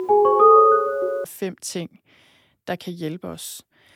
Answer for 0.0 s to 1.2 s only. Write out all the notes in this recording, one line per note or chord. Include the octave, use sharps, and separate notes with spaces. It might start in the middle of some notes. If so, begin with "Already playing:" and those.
Already playing: F#4
G#4 G#5
C5 C#6
A4 D#6
C#5
G#4 F#6
C#5
F#4